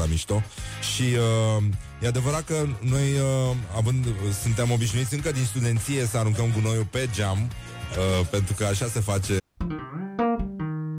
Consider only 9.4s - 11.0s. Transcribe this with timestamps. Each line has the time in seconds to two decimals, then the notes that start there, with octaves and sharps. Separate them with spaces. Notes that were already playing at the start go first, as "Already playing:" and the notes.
9.60 F3
9.70 D#3
9.78 C3
9.99 G3
10.19 A#3
10.39 G3
10.59 D#3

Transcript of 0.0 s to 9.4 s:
la mișto. Și uh, e adevărat că noi, uh, având, suntem obișnuiți încă din studenție să aruncăm gunoiul pe geam, Uh, pentru că așa se face